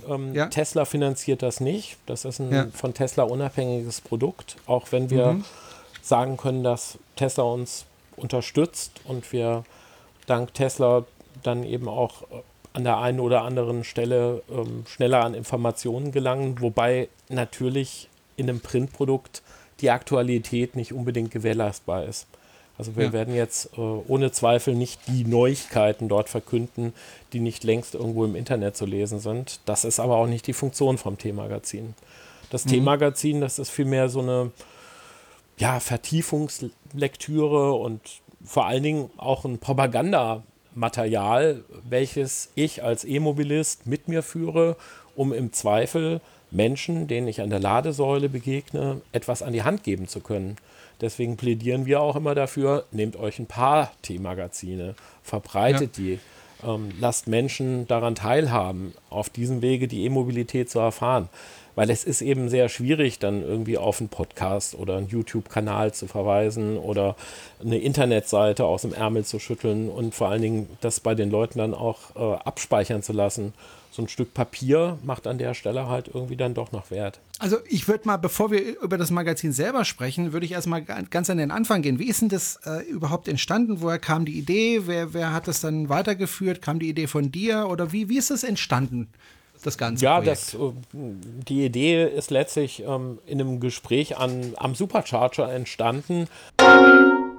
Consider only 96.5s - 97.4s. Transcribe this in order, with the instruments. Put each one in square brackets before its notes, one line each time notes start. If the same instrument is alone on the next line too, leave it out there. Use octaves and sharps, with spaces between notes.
[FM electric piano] C4 C#4 F#4 [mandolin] A#4